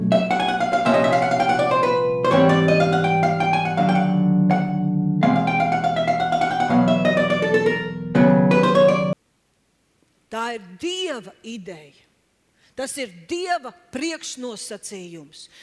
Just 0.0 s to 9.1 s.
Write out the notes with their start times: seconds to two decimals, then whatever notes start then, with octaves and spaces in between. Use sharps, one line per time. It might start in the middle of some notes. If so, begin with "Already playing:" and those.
Already playing: B2 F#3 A3 C#4
0.12 E5
0.31 F#5
0.40 G#5
0.48 F#5
0.60 F5
0.73 F5
0.85 C2 A#2 F3 A#3 C#4 E5
0.94 D#5
1.04 E5
1.13 F5
1.22 F#5
1.31 F5
1.40 G5
1.49 F#5
1.59 D5
1.71 C5
1.83 B4
2.25 C5
2.31 G#2 E3 G3 C4 C#5
2.49 D5
2.68 D#5
2.80 F5
2.92 F#5
3.04 G5
3.23 F5
3.40 G5
3.53 G#5
3.65 F#5
3.77 D#2 D3 F#3 F5
3.89 G5
3.95 F#5
4.51 F#5
5.23 E2 B2 G#3 C4 F5
5.36 F5
5.47 G5
5.60 F5
5.72 F#5
5.84 F5
5.96 E5
6.08 F5
6.20 F#5
6.32 F5
6.41 F#5
6.51 G5
6.60 F#5
6.68 E2 B2 F#3 B3 F5
6.88 E5
7.05 D#5
7.17 D5
7.30 D5
7.42 A4
7.54 A4
7.66 A#4
8.15 D#2 C#3 F#3 B3
8.51 B4
8.63 C5
8.75 C#5
8.88 D5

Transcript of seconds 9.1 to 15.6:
Tā ir Dieva ideja. Tas ir Dieva priekšnosacījums.